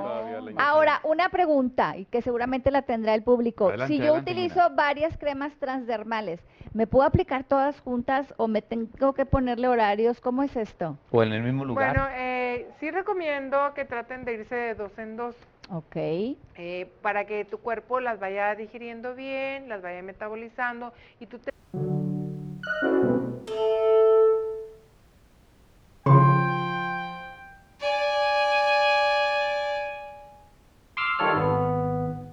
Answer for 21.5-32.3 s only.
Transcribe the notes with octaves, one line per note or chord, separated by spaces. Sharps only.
D3 F#3
D#5 F6 F#6
C#4 E4 F#4 A4 C5 D5
B2 G3 A3 B3 C4
A3 A4
C#3 F3 G5 C6
D5 G#5
C6 D6 E6 F6
D#3 G3 F4 A4 C#5 F6
G#1 B3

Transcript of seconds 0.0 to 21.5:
todavía la inyección. Ahora, una pregunta, y que seguramente la tendrá el público. Adelante, si yo adelante, utilizo varias cremas transdermales, ¿me puedo aplicar todas juntas o me tengo que ponerle horarios? ¿Cómo es esto? O en el mismo lugar. Bueno, eh, sí recomiendo que traten de irse de dos en dos. Ok. eh, para que tu cuerpo las vaya digiriendo bien, las vaya metabolizando y tú te